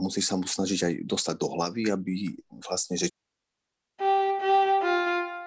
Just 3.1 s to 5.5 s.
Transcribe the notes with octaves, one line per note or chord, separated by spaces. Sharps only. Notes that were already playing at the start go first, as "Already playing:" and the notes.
G4
G4
F4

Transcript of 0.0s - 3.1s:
musíš sa mu snažiť aj dostať do hlavy, aby vlastne, že